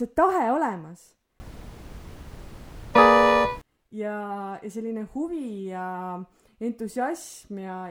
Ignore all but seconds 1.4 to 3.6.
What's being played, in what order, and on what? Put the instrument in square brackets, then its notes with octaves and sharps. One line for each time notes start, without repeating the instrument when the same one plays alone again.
[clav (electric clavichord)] A#3 G#4 [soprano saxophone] B4 [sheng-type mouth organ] D5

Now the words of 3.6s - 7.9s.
ja, ja selline huvi ja entusiasm ja,